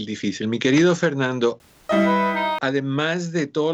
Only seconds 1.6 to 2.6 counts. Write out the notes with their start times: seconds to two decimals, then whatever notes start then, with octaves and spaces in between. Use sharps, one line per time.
1.89 G3 E4 D#5
2.06 B4
2.35 D#4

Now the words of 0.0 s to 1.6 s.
difícil. Mi querido Fernando,